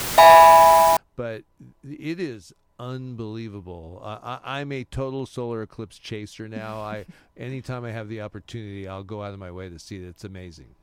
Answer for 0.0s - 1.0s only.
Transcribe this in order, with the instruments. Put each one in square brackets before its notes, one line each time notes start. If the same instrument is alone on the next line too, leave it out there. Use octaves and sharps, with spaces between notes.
[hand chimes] E5 G#5 B5